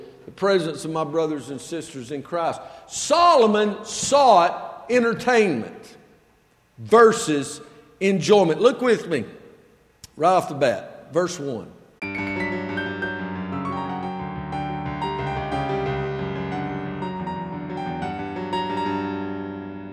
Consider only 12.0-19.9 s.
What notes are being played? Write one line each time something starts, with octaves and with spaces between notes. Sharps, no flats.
G2 D7
C#7
G2
C#7
F#3 B6
F#3
G2
G6
G2
F#3 G6
F#2
F#2
C#3 E6
C#6
F#3 G5
A#5
F#2 F#5
F#3 G5
D2
D2
D3 G5
F#3
D2
G3 A#5
C#2
G5
C#2
C#3 G5
G3
C#2
G3
F#2
F#2
D3 F#5
G3
F#2
F#3 A#5
E2
A#5
E2
D3
F#3
G5
E2
G2 F#5
G2
F#3
F#3 A#5
G2
A#5
G2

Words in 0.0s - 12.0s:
the presence of my brothers and sisters in Christ. Solomon sought entertainment versus enjoyment. Look with me right off the bat, verse 1.